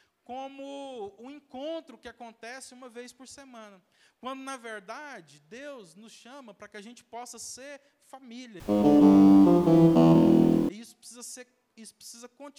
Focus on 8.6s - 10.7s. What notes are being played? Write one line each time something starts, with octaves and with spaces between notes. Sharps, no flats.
G#2
D3
G2
F3
E3
E2
E1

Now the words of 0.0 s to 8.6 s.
como um encontro que acontece uma vez por semana. Quando, na verdade, Deus nos chama para que a gente possa ser família.